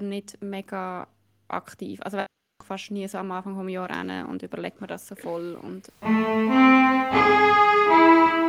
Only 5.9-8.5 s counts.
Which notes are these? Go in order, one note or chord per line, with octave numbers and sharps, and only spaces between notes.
A3
C4
G#4
E4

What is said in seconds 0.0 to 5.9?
nicht mega aktiv. Also ich fast nie so am Anfang des Jahres hin und überlege mir das so voll und